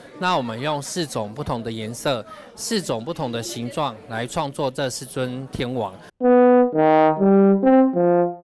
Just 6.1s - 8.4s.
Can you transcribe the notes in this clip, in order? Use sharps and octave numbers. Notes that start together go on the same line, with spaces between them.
B3
D#3
G3
C4
F3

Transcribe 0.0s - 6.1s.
那我们用四种不同的颜色、四种不同的形状来创作这四尊天王，